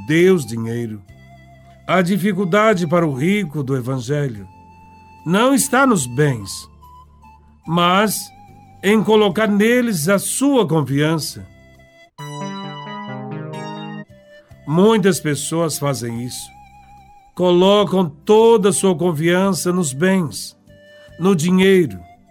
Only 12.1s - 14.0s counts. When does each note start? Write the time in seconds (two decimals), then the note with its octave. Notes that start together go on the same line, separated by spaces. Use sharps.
12.18 D3 B5
12.40 G3
12.63 D3
12.86 G#3
13.08 C3
13.30 D#3
13.53 G#3 A#5
13.76 D#3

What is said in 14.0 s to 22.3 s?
Muitas pessoas fazem isso. Colocam toda a sua confiança nos bens, no dinheiro,